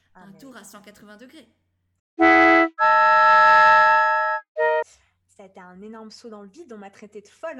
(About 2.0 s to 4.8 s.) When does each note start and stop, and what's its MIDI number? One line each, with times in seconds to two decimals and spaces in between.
2.19 2.63 64
2.19 2.63 68
2.19 2.63 78
2.80 4.35 75
2.80 4.35 81
2.80 4.35 88
2.80 4.35 92
4.56 4.80 70
4.56 4.80 75